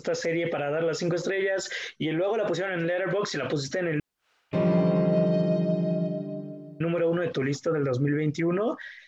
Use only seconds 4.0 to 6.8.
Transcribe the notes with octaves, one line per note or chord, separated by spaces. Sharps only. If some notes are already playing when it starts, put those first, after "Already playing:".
D3 E3 F3 G3 C#4 C5 D#5